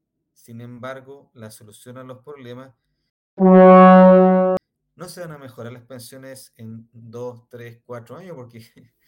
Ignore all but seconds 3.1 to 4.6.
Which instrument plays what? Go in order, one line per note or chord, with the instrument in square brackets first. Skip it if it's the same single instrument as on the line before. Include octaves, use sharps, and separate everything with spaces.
[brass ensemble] F#3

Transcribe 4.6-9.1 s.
no se van a mejorar las pensiones en dos, tres, cuatro años, porque